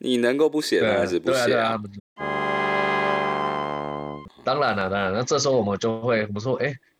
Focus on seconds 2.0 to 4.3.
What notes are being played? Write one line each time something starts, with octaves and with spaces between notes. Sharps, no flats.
D2 G3 G#4 C6